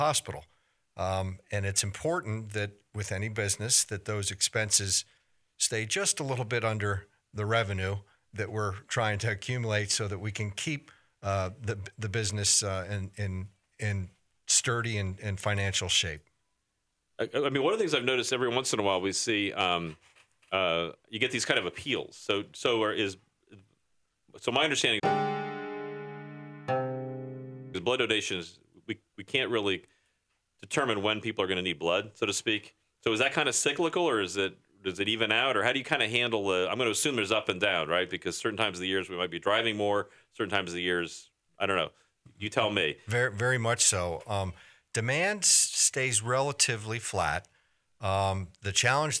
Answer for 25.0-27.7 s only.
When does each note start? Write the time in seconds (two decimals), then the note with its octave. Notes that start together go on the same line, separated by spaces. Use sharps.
25.03 D3 G3 G#3
26.68 C3